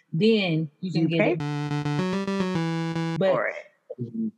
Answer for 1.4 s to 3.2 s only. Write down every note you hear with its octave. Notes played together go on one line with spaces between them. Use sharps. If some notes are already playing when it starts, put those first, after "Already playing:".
Already playing: D3
D3
D3
F#3
G3
G3
F#3
E3
E3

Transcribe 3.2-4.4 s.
But it.